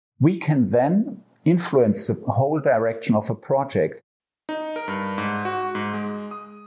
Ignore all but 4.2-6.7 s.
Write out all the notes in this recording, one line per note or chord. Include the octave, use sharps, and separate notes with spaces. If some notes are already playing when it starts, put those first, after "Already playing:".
D#4
A#4
G2
G#2
F#4
G#2
G#3
D#6